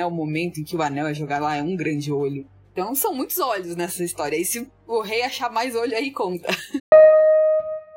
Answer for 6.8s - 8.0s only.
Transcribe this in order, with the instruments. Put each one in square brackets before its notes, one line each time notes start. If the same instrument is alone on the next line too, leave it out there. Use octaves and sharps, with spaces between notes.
[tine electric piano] D#5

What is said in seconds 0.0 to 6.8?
O momento em que o anel é jogado lá é um grande olho. Então são muitos olhos nessa história. E se o rei achar mais olho aí, conta.